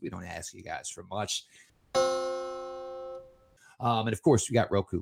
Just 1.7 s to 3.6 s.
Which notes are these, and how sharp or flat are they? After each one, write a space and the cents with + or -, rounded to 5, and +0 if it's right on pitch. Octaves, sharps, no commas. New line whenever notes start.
C4 +0 F4 +45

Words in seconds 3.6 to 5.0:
Um, and of course, you got Roku.